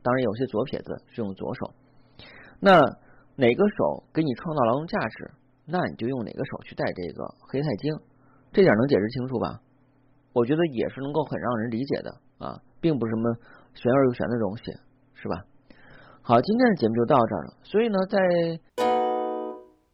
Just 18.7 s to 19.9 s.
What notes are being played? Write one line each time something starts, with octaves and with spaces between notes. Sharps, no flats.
A#3 D#4 F#4 A4 B4